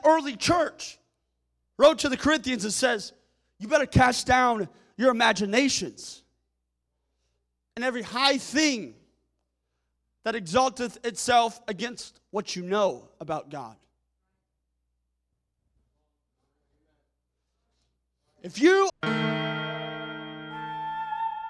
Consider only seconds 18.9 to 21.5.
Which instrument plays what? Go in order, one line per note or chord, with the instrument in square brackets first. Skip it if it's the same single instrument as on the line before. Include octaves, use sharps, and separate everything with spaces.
[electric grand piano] D#3 A3 [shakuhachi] E5 [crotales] F6
[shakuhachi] A5